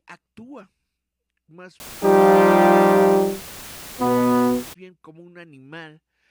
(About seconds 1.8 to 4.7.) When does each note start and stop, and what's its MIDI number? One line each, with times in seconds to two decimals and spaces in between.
2.04 3.34 53
2.04 3.34 55
2.04 3.34 63
2.04 3.34 65
2.04 3.34 67
4.01 4.56 47
4.01 4.56 59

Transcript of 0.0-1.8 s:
actúa más